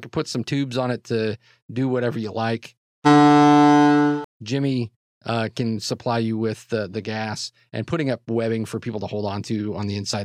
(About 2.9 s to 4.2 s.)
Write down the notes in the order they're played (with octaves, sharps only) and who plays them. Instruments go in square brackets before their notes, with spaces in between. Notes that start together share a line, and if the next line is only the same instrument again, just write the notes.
[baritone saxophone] D3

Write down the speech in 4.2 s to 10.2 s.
Jimmy uh, can supply you with the the gas and putting up webbing for people to hold on to on the inside.